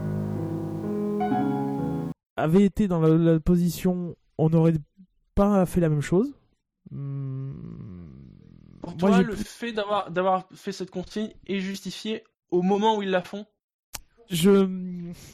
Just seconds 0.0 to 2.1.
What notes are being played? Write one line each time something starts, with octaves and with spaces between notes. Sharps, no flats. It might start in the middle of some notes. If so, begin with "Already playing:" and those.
Already playing: G#1 G#2
E3
G#3
F#5
C#3 G#5
E2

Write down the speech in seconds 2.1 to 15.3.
avait été dans la position, on n'aurait pas fait la même chose. Hmm, Pour toi, j'ai le fait d'avoir d'avoir fait cette consigne est justifié au moment où ils la font? Je